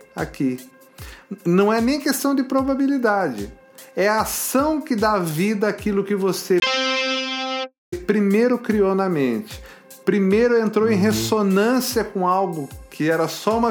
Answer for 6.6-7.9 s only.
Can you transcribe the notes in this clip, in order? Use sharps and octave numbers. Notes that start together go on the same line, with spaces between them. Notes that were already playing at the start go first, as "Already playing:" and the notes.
C4 C5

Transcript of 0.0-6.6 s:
aqui. Não é nem questão de probabilidade. É a ação que dá vida àquilo que você